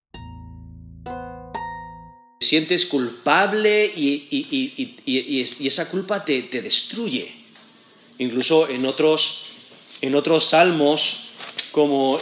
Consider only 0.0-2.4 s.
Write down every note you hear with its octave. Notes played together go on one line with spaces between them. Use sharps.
A1 E2 A#5
B3 C5
A#5